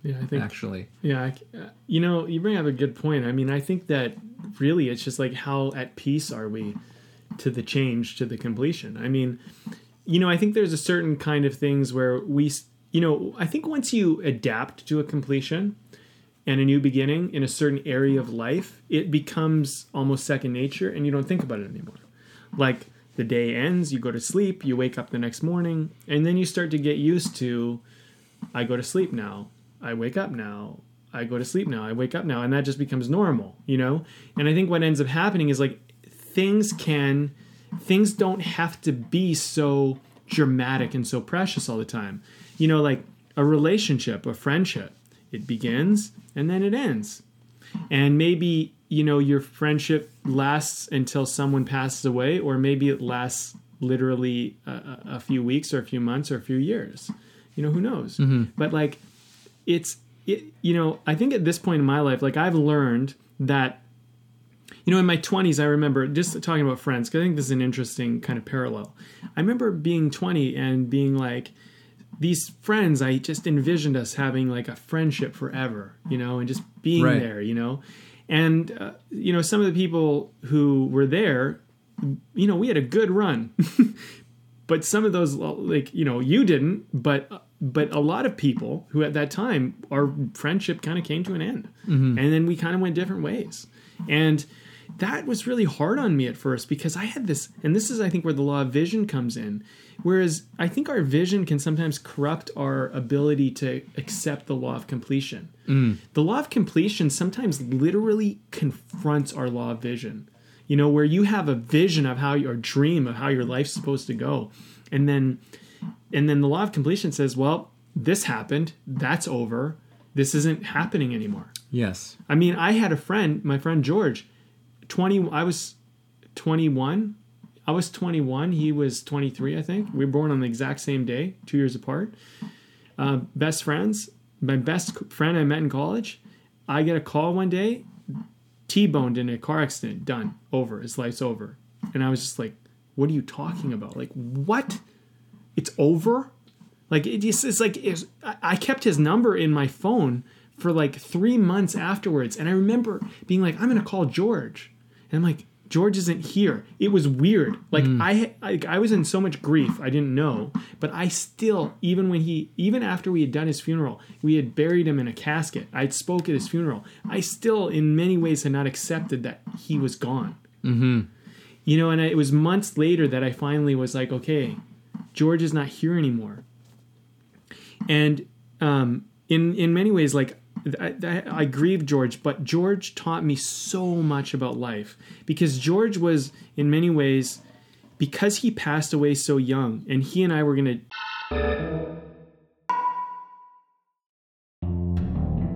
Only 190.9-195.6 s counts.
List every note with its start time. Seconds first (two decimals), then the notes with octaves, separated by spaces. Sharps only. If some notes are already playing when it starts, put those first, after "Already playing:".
190.91 A5 A#5 C6 E6 F#6
191.31 D2 B3 G#4 A4 D5 D#6
191.59 D#3 E3
192.69 B5
194.62 F2
194.97 D#1 F#3
195.15 D#2
195.37 F2 E3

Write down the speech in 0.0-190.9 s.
Yeah, I think actually. Yeah, uh, you know, you bring up a good point. I mean, I think that really it's just like how at peace are we to the change to the completion. I mean, you know, I think there's a certain kind of things where we, you know, I think once you adapt to a completion, and a new beginning in a certain area of life, it becomes almost second nature and you don't think about it anymore. Like the day ends, you go to sleep, you wake up the next morning, and then you start to get used to I go to sleep now. I wake up now. I go to sleep now. I wake up now, and that just becomes normal, you know. And I think what ends up happening is like things can, things don't have to be so dramatic and so precious all the time. You know, like a relationship, a friendship, it begins and then it ends. And maybe, you know, your friendship lasts until someone passes away, or maybe it lasts literally a, a few weeks or a few months or a few years. You know, who knows? Mm-hmm. But like, it's, it, you know, I think at this point in my life, like I've learned that you know, in my 20s, I remember just talking about friends, because I think this is an interesting kind of parallel. I remember being 20 and being like, these friends, I just envisioned us having like a friendship forever, you know, and just being Right. there, you know. And, uh, you know, some of the people who were there, you know, we had a good run. but some of those, like, you know, you didn't, but. But a lot of people who at that time, our friendship kind of came to an end. And then we kind of went different ways. And that was really hard on me at first because I had this, and this is, I think, where the law of vision comes in. Whereas I think our vision can sometimes corrupt our ability to accept the law of completion. Mm. The law of completion sometimes literally confronts our law of vision. You know, where you have a vision of how your dream of how your life's supposed to go, and then and then the law of completion says, well, this happened, that's over, this isn't happening anymore. Yes. I mean, I had a friend, my friend George, 20 I was 21. I was 21, he was 23, I think. We were born on the exact same day, 2 years apart. Uh, best friends, my best friend I met in college, I get a call one day, T-boned in a car accident, done, over, his life's over. And I was just like, what are you talking about? Like, what? It's over? Like it just it's like it's, I I kept his number in my phone for like three months afterwards, and I remember being like, "I'm gonna call George," and I'm like, "George isn't here." It was weird. Like I, I I was in so much grief I didn't know, but I still even when he even after we had done his funeral, we had buried him in a casket. I'd spoke at his funeral. I still in many ways had not accepted that he was gone. You know, and it was months later that I finally was like, okay, George is not here anymore. And um, in in many ways, like I, I, I grieve George, but George taught me so much about life because George was in many ways because he passed away so young, and he and I were gonna.